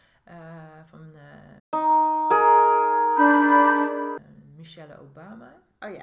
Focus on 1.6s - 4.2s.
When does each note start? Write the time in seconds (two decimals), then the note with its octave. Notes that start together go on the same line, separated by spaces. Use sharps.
1.73 D#4
2.30 G#4 A#4
3.17 D4 B5 G6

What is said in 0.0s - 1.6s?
eh, van eh,